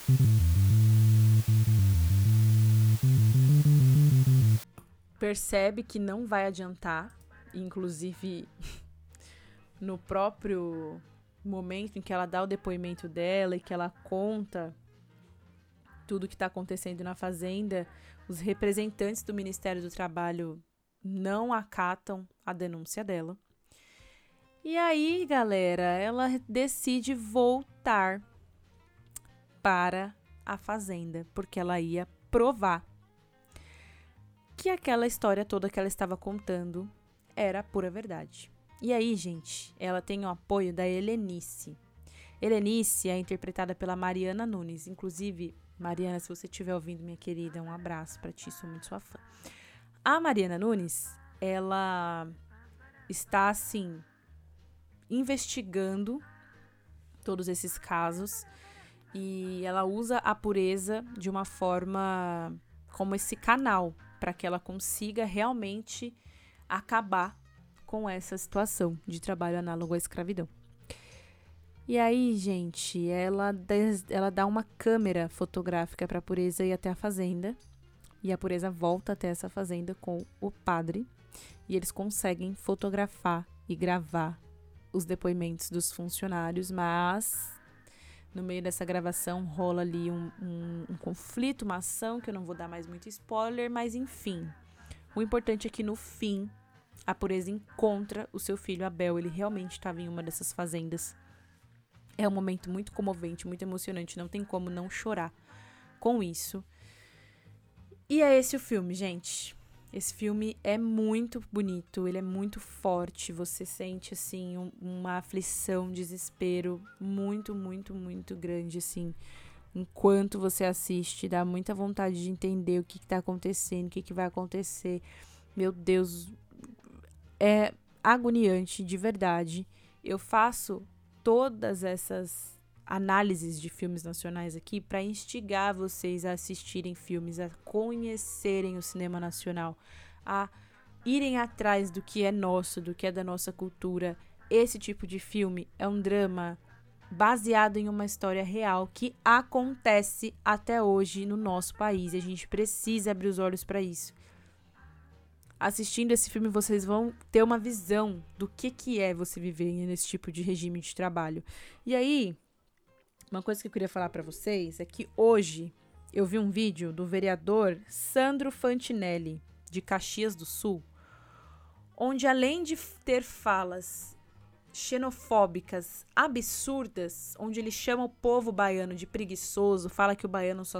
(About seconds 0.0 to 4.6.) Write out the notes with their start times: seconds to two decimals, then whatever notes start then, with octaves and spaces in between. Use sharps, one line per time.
0.08 C3
0.19 C3
0.24 A2
0.40 E2
0.56 G2
0.70 A2
1.48 A2
1.67 A2
1.79 G2
1.94 E2
2.10 G2
2.25 A2
3.03 C3
3.18 A2
3.34 C3
3.49 D3
3.65 D3
3.80 C3
3.95 D3
4.11 C3
4.26 C3
4.42 A2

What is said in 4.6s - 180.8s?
percebe que não vai adiantar, inclusive no próprio momento em que ela dá o depoimento dela e que ela conta tudo que está acontecendo na fazenda, os representantes do Ministério do Trabalho não acatam a denúncia dela. E aí, galera, ela decide voltar para a fazenda, porque ela ia provar que aquela história toda que ela estava contando era pura verdade. E aí, gente, ela tem o apoio da Helenice. Helenice é interpretada pela Mariana Nunes. Inclusive, Mariana, se você estiver ouvindo, minha querida, um abraço para ti, sou muito sua fã. A Mariana Nunes, ela está assim investigando todos esses casos e ela usa a pureza de uma forma como esse canal para que ela consiga realmente acabar com essa situação de trabalho análogo à escravidão. E aí, gente, ela, des, ela dá uma câmera fotográfica para a Pureza ir até a fazenda. E a Pureza volta até essa fazenda com o padre. E eles conseguem fotografar e gravar os depoimentos dos funcionários, mas no meio dessa gravação rola ali um, um, um conflito, uma ação, que eu não vou dar mais muito spoiler, mas enfim. O importante é que no fim a pureza encontra o seu filho Abel. Ele realmente estava em uma dessas fazendas. É um momento muito comovente, muito emocionante. Não tem como não chorar com isso. E é esse o filme, gente. Esse filme é muito bonito, ele é muito forte. Você sente, assim, um, uma aflição, desespero muito, muito, muito grande, assim. Enquanto você assiste, dá muita vontade de entender o que, está acontecendo, o que, que vai acontecer. Meu Deus, é agoniante de verdade. Eu faço todas essas análises de filmes nacionais aqui para instigar vocês a assistirem filmes, a conhecerem o cinema nacional, a irem atrás do que é nosso, do que é da nossa cultura. Esse tipo de filme é um drama baseado em uma história real que acontece até hoje no nosso país. A gente precisa abrir os olhos para isso. Assistindo esse filme, vocês vão ter uma visão do que, que é você viver nesse tipo de regime de trabalho. E aí, uma coisa que eu queria falar para vocês é que hoje eu vi um vídeo do vereador Sandro Fantinelli, de Caxias do Sul, onde além de ter falas xenofóbicas absurdas, onde ele chama o povo baiano de preguiçoso, fala que o baiano só